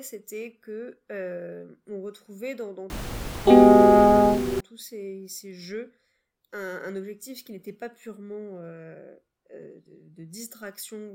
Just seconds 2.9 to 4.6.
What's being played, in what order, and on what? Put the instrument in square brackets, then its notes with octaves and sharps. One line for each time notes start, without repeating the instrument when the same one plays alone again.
[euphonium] G#3 [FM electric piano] B3 F#4 G4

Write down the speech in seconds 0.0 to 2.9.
c'était que on retrouvait dans,